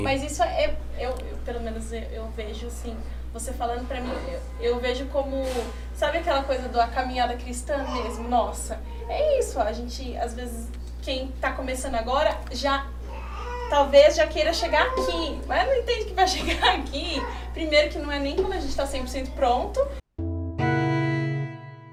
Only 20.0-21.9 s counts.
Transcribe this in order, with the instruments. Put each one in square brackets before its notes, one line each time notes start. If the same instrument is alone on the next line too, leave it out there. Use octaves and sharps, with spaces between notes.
[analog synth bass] F2 [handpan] E4
[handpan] A#2 A#4 F#5 [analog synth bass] C#3 [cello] E4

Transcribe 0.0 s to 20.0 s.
Mas isso é. Eu, eu, pelo menos eu, eu vejo assim, você falando pra mim, eu, eu vejo como. Sabe aquela coisa da caminhada cristã mesmo? Nossa, é isso. A gente, às vezes, quem tá começando agora já. Talvez já queira chegar aqui, mas não entende que vai chegar aqui. Primeiro, que não é nem quando a gente tá 100% pronto.